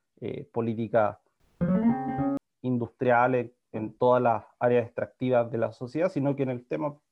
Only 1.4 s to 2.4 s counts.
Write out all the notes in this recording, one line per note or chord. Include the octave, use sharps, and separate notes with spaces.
F3
F#3
A3
A#3
C#3 C4
C4
C#3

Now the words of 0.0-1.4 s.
eh, políticas